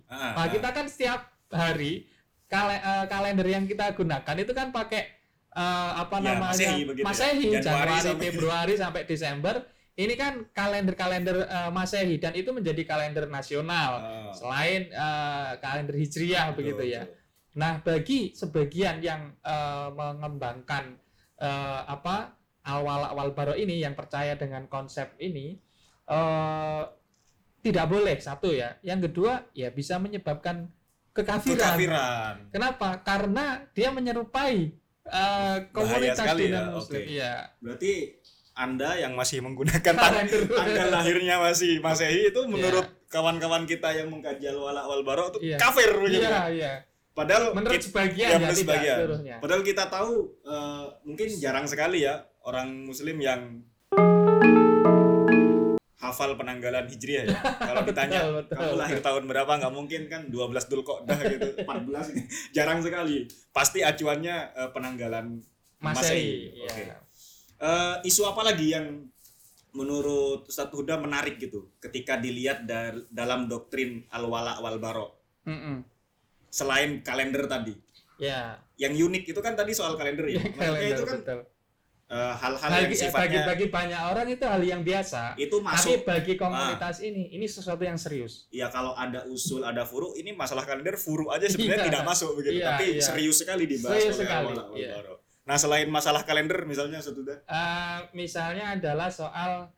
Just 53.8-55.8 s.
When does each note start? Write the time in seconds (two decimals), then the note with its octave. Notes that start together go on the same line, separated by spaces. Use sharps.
53.92 G4
53.97 F3 G#4
54.27 A4
54.42 A#3 D#4
54.56 A4
54.85 F3 E4
55.28 A#3 D#4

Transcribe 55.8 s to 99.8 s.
hafal penanggalan hijriah ya. Kalau ditanya Betul, betul, kamu lahir tahun berapa nggak mungkin kan 12 Dzulqa'dah gitu, 14 ini. jarang sekali. Pasti acuannya eh, penanggalan Masehi. Oke. Iya. Eh, isu apa lagi yang menurut Ustadz Huda menarik gitu ketika dilihat dar- dalam doktrin al-wala wal baro Mm-mm. selain kalender tadi Ya. yang unik itu kan tadi soal kalender ya Maksudnya Kalender, itu kan betul. Eh, hal-hal bagi, yang bagi sifatnya bagi banyak orang itu hal yang biasa. itu Tapi masuk Ah. bagi komunitas ini, ini sesuatu yang serius. ya kalau ada usul ada furu ini masalah kalender furu aja sebenarnya Iya. tidak masuk begitu Iya, tapi iya. serius sekali dibahas Serius oleh sekali, wal iya. nah selain masalah kalender misalnya Ustadz Huda Eh, misalnya adalah soal